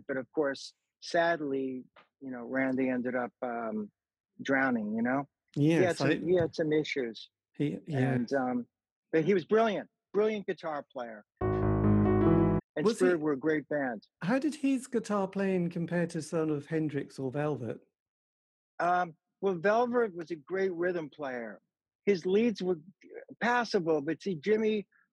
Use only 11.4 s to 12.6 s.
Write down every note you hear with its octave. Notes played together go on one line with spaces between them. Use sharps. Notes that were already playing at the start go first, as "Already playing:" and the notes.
G#1 F#4
G#1
G#2
G#1 F#4
E4
E3
E4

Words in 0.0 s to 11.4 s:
But of course, sadly, you know, Randy ended up um, drowning. You know, he, had some, I, he had some issues, he, yeah. and um, but he was brilliant, brilliant guitar player.